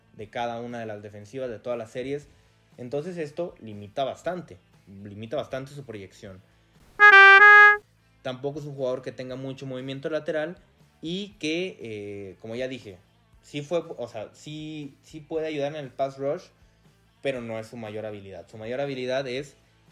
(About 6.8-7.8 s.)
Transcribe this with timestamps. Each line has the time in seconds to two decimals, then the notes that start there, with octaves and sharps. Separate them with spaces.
7.00 G#4
7.12 G4
7.40 G#4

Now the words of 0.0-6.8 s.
De cada una de las defensivas de todas las series. Entonces esto limita bastante limita bastante su proyección.